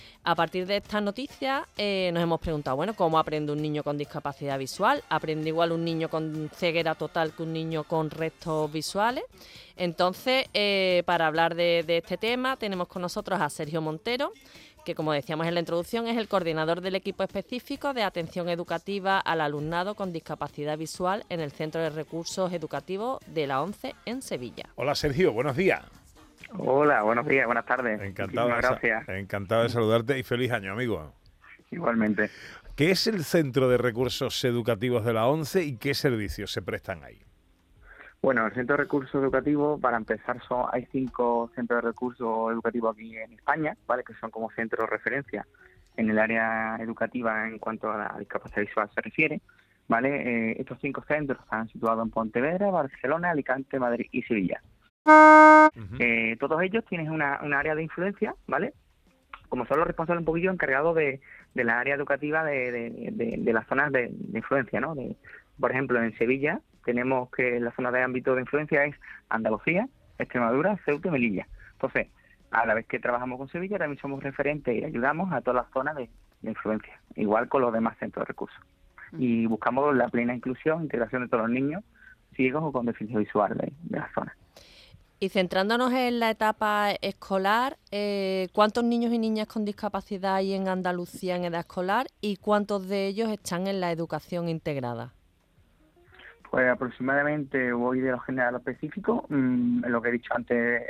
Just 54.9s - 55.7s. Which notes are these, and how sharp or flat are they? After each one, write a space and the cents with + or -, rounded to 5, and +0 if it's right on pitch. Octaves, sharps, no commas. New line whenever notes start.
D#4 -15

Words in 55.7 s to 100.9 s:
Eh, todos ellos tienen una, área de influencia, ¿vale? Como son los responsables un poquillo encargados de, de la área educativa de, de, las zonas de, influencia, ¿no? por ejemplo, en Sevilla tenemos que la zona de ámbito de influencia es Andalucía, Extremadura, Ceuta y Melilla. Entonces, a la vez que trabajamos con Sevilla, también somos referentes y ayudamos a todas las zonas de, influencia, igual con los demás centros de recursos. Y buscamos la plena inclusión, integración de todos los niños ciegos o con deficiencia visual de, la zona. Y centrándonos en la etapa escolar, eh, ¿cuántos niños y niñas con discapacidad hay en Andalucía en edad escolar y cuántos de ellos están en la educación integrada? Pues aproximadamente voy de lo general a lo específico, mm, lo que he dicho antes